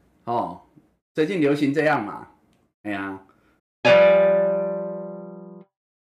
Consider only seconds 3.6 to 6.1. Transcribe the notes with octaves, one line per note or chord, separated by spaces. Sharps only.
F3 G3 B4 C#5 D5 G#5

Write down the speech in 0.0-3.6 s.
哦，最近流行这样嘛？哎呀，